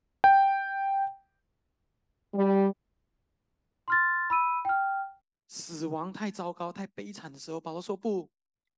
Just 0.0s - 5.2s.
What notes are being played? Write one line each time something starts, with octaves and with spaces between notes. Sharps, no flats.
G5
G3
C6 F6 A6
B5 E6 D#7
G5 F6